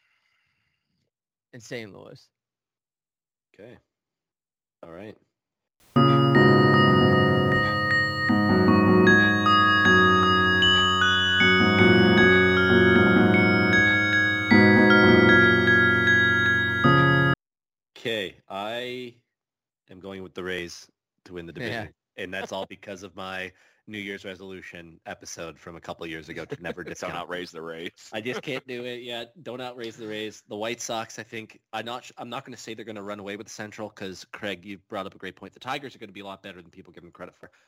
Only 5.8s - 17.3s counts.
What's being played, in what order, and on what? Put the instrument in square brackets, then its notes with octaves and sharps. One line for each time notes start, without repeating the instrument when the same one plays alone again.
[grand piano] A#2 C#3 [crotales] D#6
[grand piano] G#2 B2 [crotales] A#6
[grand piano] G#2 [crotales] D#6
[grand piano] F#2
G#2
[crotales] D#6
A#6
A#6
[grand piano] G#2 [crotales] A#6
[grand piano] F#2
[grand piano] G#2 [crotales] C#6
[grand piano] F#2
A#2
[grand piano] G#2 [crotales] G#6
[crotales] D#6
[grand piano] F#2 [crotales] G#6
[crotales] D#6
F#7
F#6
[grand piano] F#2 [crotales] C#7
[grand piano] G#2
[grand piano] F#2 A#2 [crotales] C#7
[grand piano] G#2
[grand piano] F#2 [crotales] G#6
[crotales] F6
[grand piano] F#2 A#2
[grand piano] G#2 [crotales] G#6
[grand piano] F#2
G#2
[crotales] C#7
G#6
G#6
[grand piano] G#2 B2 [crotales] B6
[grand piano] G#2 B2
[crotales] F6
[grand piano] F#2 A#2
[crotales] G#6
G#6
G#6
G#6
[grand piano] C#3 F3 [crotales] D#6